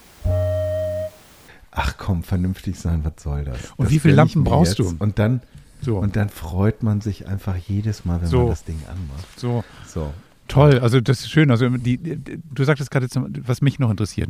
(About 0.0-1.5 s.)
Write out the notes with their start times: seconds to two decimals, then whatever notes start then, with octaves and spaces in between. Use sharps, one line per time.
0.25 F#2 D#5